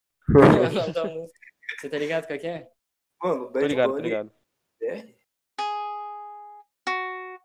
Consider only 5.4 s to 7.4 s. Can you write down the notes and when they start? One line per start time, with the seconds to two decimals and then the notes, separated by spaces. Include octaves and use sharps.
5.58 G#4
6.87 F#4